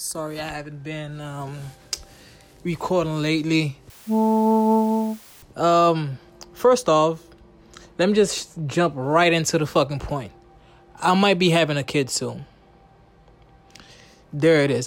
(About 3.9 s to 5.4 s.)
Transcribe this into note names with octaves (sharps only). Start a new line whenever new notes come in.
A3